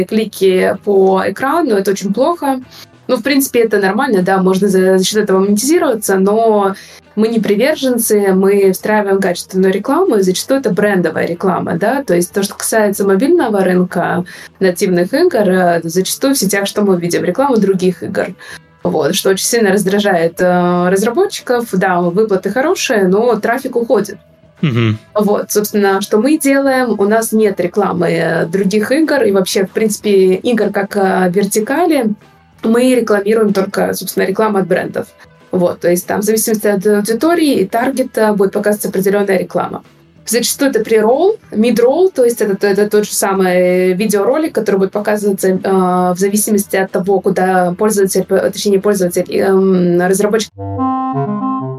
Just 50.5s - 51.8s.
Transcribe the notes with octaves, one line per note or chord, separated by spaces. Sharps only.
G2
C4
C#3
G#3
C4
C3